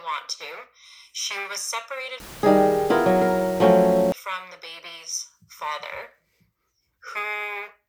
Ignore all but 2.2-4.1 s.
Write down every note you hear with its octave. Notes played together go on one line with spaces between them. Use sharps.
D#3 G3 D#4 G#4
B3 E4 F4 A#4
F#3
A#4
F3 F#3 A3 C#4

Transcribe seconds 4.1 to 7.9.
from the baby's father, who